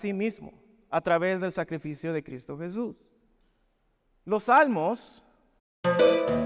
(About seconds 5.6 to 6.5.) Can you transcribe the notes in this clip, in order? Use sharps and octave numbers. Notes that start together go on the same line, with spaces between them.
F3
E4 B4 D5
D#2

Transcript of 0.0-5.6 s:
sí mismo a través del sacrificio de Cristo Jesús. Los salmos